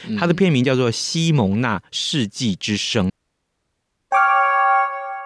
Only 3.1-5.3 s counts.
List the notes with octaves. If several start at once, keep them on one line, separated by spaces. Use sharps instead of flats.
C#5 G5 D6 F6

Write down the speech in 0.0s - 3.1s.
它的片名叫做《西蒙娜世纪之声》。